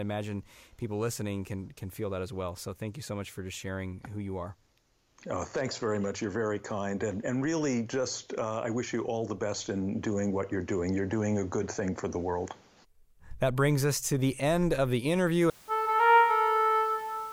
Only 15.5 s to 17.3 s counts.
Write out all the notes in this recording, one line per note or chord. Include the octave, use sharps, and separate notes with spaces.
A4
A4
A#4
A4